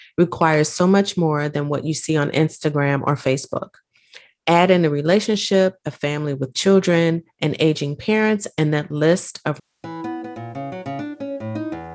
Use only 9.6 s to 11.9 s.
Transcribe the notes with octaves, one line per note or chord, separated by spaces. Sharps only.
E3
B3
B3
A#2
C#3
F#3
C#3
D4
C#4
A2
D#4
E2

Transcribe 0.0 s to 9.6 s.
requires so much more than what you see on Instagram or Facebook. Add in a relationship, a family with children, and aging parents, and that list of